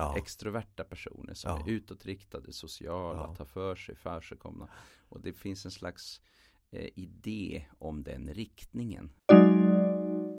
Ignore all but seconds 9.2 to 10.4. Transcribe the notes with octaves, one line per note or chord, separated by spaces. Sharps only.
F#3 G#3 D#4 F#4 D5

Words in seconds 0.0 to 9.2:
Ja. Extroverta personer som ja. är utåtriktade, sociala, ja. tar för sig, försigkomna. Och det finns en slags eh, idé om den riktningen.